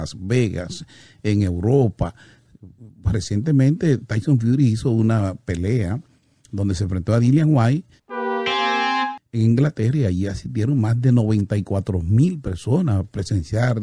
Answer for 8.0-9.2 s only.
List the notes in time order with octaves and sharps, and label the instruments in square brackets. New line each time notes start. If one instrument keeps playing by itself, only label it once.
[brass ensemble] A#3 G4 [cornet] B4
[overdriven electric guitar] C4 [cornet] G#5